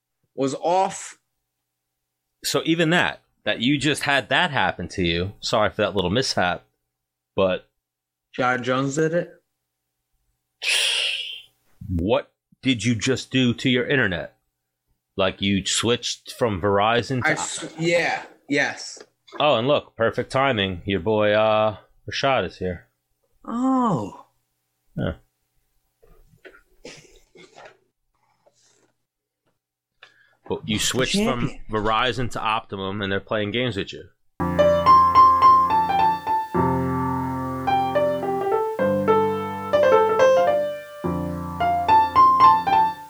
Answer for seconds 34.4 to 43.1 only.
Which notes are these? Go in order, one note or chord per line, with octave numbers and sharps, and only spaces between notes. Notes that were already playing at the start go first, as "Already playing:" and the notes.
Already playing: F2 D3
D5
C6
C6
C6
A5
G5
A5
A5
F2 C3
G5
D5
G4
G4
A4
G2 D3 C5
A4
D5
C5
A4
A4
C5
F5
D5
F2 D3
F5
A5
C6
C6
A5
G5
A5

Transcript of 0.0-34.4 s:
was off. So even that, that you just had that happen to you. Sorry for that little mishap, but Jon Jones did it. what did you just do to your internet? Like you switched from Verizon to I s- yeah, yes. Oh, and look, perfect timing. Your boy uh Rashad is here. Oh, But you switched from Verizon to Optimum and they're playing games with you.